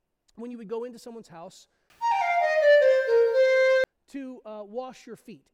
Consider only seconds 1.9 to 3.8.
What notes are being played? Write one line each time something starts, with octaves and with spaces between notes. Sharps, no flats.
A#5
G5
F5
D#5
D5
C5
A#4
C5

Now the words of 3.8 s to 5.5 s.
to uh, wash your feet.